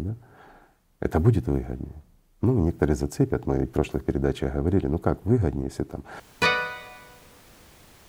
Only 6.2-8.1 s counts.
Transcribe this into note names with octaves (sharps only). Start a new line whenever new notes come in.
B4 D5 D#5 F#5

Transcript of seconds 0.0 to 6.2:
Да? Это будет выгоднее. Ну, некоторые зацепят, мы в прошлых передачах говорили, ну как выгоднее, если там